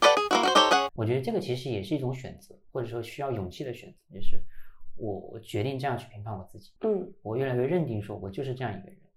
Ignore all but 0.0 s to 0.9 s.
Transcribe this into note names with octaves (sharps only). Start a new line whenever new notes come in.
G4 A4 B4 D5 F#5
G#4
A#3 E4 F#4
F#4 A#4 C5
D#4 G4 A4 C5 C#5
C#4 G#4 C#5 F#5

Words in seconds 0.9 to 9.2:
我觉得这个其实也是一种选择，或者说需要勇气的选择，就是我我决定这样去评判我自己，嗯，我越来越认定说我就是这样一个人。